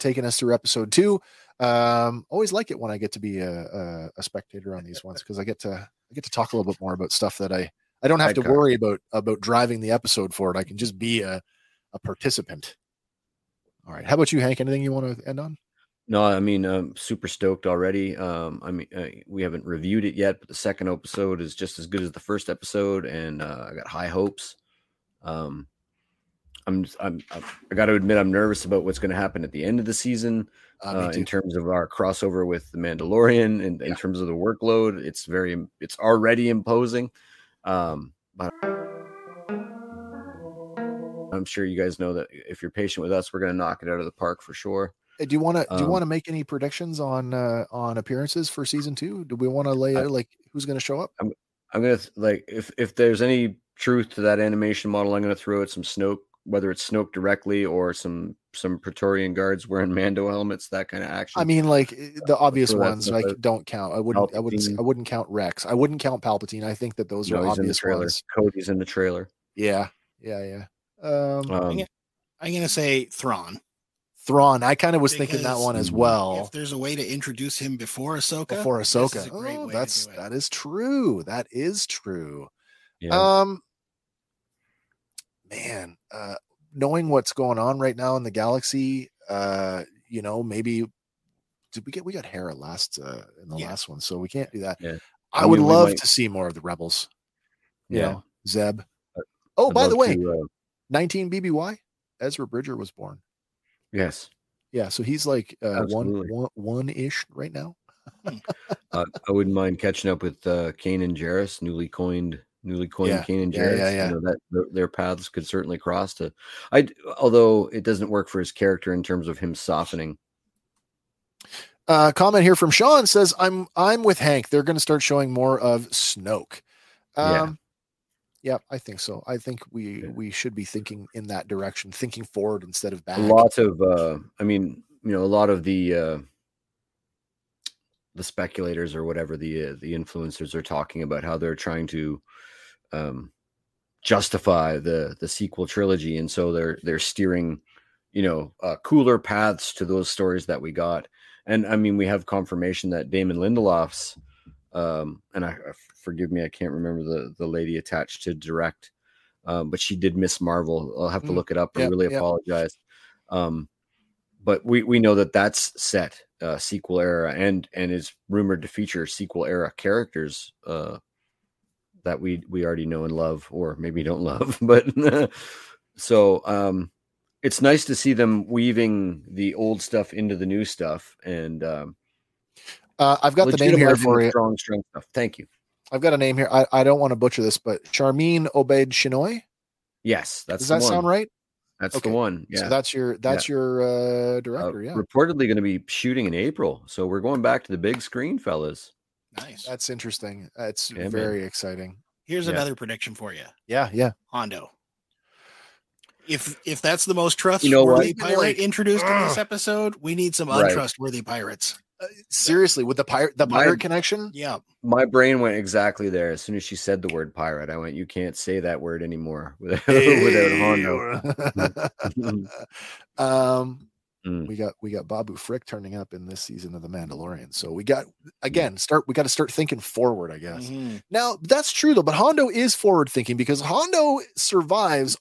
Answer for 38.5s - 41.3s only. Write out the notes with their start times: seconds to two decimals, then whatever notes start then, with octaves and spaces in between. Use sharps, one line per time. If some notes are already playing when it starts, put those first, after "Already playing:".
Already playing: E4
38.63 E3 G3
38.84 G4
39.06 G4
39.27 F3
39.49 G#3 A#3
39.70 A#3
39.91 F2
40.13 C#4
40.34 E3
40.56 E3
40.77 E3 A#3
40.99 E3